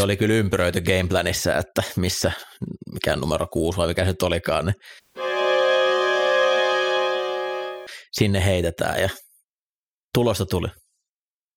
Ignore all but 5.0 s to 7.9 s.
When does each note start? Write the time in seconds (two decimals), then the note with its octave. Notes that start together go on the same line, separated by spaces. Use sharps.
5.18 F#4 C5 D5 D#5 G#5